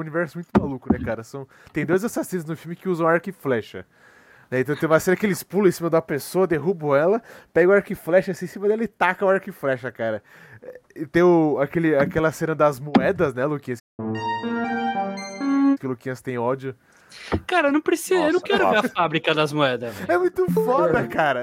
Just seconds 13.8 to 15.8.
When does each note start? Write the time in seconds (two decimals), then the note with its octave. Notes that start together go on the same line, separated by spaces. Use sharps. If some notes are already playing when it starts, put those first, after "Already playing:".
13.99 A2
14.15 A#5
14.43 A#3
14.64 G5
14.95 G3
15.17 C7
15.41 C#4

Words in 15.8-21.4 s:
Que o Luquinhas tem ódio. Cara, eu não preciso, eu não Nossa, quero ver a nossa. fábrica das moedas, velho. É muito foda, cara.